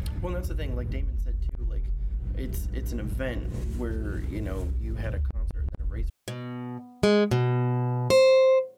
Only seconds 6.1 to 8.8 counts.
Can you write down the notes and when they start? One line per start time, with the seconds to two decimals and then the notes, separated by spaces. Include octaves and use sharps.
6.28 B2
7.03 G#3
7.31 B2
8.10 C5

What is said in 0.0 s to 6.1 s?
Well, that's the thing. Like Damon said too. Like it's it's an event where you know you had a concert and then a race